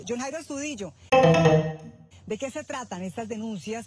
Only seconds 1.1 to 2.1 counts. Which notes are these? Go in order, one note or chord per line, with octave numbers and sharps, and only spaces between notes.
C4
E3
E4
D#3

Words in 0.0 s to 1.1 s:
John Jairo Estudillo,